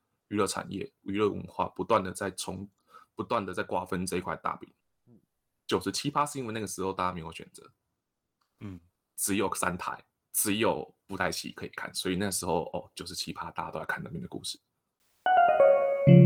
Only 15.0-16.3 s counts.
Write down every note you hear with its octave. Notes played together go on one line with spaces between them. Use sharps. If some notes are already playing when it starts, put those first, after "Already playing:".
F#5
F5
D#5
C#5
C#3 F3